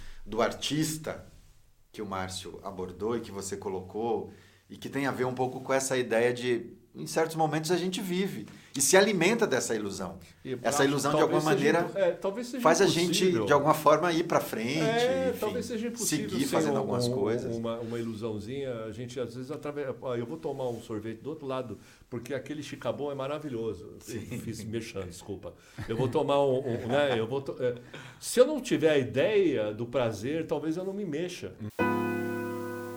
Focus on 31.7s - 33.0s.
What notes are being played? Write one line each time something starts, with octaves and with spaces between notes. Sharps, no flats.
G#2 F3 G#3 B3 B4